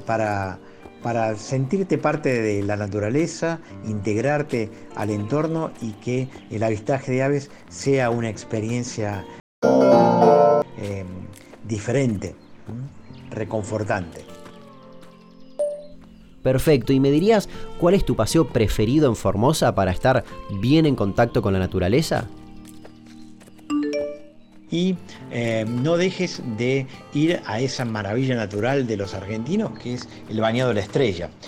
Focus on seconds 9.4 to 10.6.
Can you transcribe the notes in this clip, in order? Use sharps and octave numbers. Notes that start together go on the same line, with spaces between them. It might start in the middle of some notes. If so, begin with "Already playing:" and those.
C2 A#3
G3
A#2 F3
D3 A#3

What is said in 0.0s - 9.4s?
para, para sentirte parte de la naturaleza, integrarte al entorno y que el avistaje de aves sea una experiencia